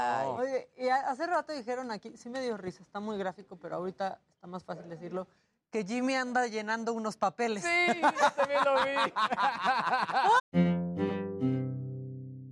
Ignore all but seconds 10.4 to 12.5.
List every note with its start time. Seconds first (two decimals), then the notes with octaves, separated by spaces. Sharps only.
10.54 F2 F3
10.97 G2 G3
11.41 C3 C4